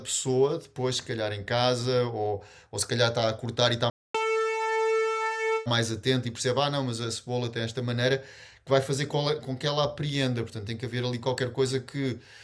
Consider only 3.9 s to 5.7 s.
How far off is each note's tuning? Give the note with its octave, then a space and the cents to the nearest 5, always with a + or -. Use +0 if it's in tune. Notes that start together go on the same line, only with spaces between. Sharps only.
A4 +15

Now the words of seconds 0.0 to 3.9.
pessoa, depois, se calhar em casa, ou, ou se calhar está a cortar e está